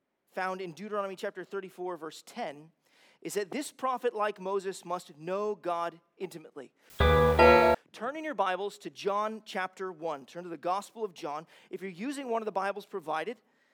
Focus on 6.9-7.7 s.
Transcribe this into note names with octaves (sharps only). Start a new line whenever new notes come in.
D#2 G#4 B4 D6
A#3 F4 B4 C#5 E5 A5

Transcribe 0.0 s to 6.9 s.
found in Deuteronomy chapter 34, verse 10, is that this prophet, like Moses, must know God intimately.